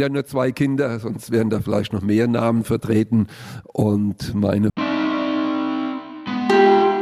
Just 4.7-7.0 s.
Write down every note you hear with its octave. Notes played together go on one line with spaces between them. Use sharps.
C4 D#4 D5 E5
G#3 B3
F4 G4 E5